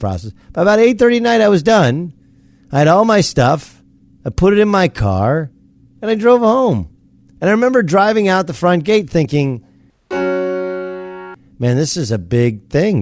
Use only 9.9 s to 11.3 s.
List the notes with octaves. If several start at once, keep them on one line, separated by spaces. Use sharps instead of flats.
F#3 C#4 F#4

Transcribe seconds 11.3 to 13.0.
"Man, this is a big thing.